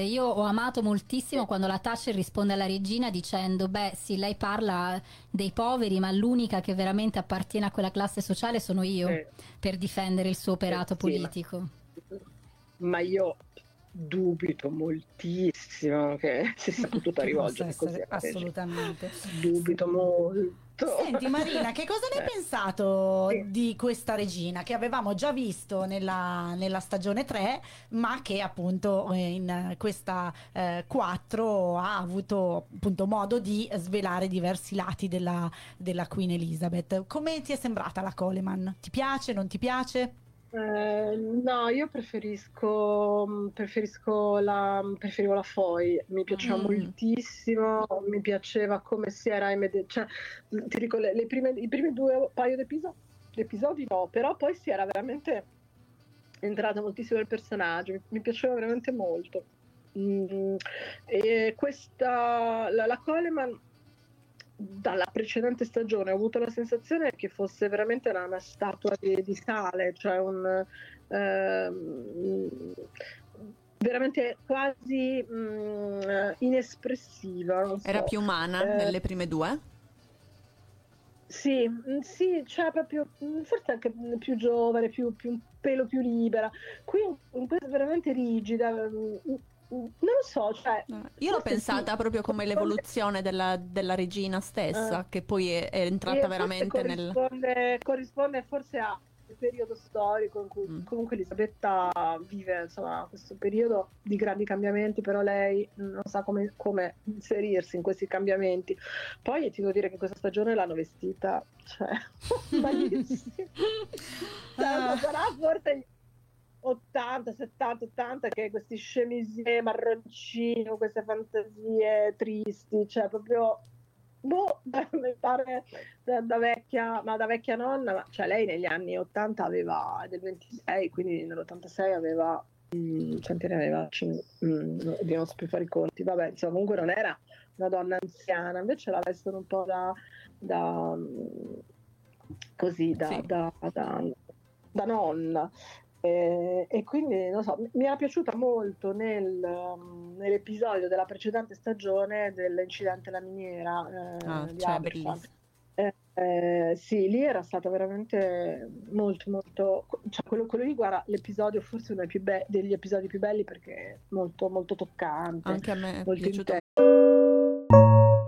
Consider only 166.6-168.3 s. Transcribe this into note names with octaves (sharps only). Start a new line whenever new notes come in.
C#4 B4 D5
A2 C#5 A#5